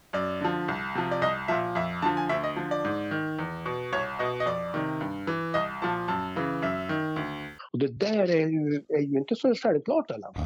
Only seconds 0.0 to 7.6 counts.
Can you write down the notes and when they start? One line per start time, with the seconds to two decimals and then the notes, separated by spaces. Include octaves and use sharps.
0.13 F#2 D5
0.41 D3 F3
0.68 C2
0.95 C3 F3
1.11 D5
1.22 C2 D#5
1.48 A#2 F3 E5
1.75 F2 E5
2.02 D3 F3 A5
2.17 G#5
2.29 D2 E5
2.44 D#5
2.56 D3 F3
2.71 D5
2.85 G#2
3.11 D#3
3.39 E2
3.66 B2
3.93 C2 C#5
4.19 B2 D#5
4.40 D#5
4.46 F2 D5
4.74 C3 D#3
5.01 G2
5.27 E3
5.54 C2 D#5
5.82 A#2 F3 A5
6.08 F#2 A5
6.36 C#3 E3
6.62 F#2 E5
6.89 D#3
7.16 D2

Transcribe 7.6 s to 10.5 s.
Och det där är ju, är ju inte så självklart alla.